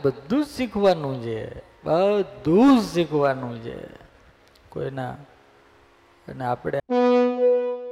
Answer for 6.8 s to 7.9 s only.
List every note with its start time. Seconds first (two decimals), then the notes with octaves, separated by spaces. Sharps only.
6.90 B3
7.37 B4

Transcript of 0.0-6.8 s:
બધું જ શીખવાનું છે. બધું જ શીખવાનું છે. કોઈના, અને આપણે